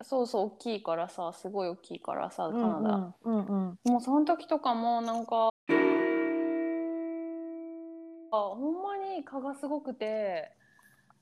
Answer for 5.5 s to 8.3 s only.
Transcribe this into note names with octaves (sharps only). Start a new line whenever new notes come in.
D4 E4 F#4 A#4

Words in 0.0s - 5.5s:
そうそう大きいからさすごい大きいからさカナダ、うんうん。うんもうその時とかもなんか